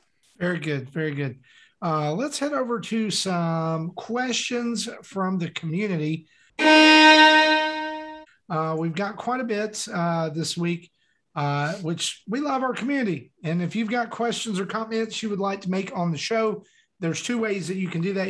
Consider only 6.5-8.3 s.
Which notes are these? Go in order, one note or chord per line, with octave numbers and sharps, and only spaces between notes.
D#4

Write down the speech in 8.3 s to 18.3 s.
Uh, we've got quite a bit uh, this week, uh, which we love our community. And if you've got questions or comments you would like to make on the show, there's two ways that you can do that.